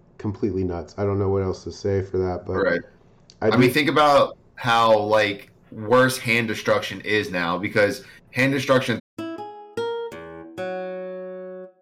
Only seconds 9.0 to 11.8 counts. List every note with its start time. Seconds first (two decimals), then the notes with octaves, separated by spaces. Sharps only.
9.18 E4
9.38 G#4
9.77 A#4
10.12 E2
10.58 F#3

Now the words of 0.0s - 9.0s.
completely nuts. I don't know what else to say for that, but right I, I mean, think about how like worse hand destruction is now because hand destruction